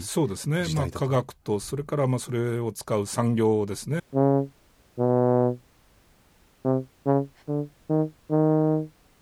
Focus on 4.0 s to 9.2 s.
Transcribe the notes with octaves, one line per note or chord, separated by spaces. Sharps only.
C#3
B2
C3
C#3
D3
D#3
D#3